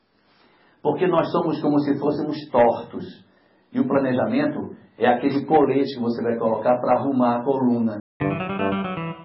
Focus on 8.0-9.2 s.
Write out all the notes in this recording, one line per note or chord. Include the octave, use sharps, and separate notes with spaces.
G2 D3
E3
F#3
G3
G2 A3
G3
F#3
E3